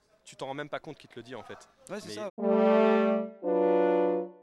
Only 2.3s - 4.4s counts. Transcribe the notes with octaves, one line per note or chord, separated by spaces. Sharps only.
G3 A3
F#3 D4 F4 B4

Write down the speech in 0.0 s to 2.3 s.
Tu t'en rends même pas compte qu'il te le dit en fait. Ouais, c'est Mais ça.